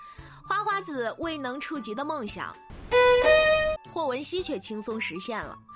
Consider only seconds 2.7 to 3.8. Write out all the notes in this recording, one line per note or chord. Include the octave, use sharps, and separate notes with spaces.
B4
D#5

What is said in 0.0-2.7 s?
花花子未能触及的梦想。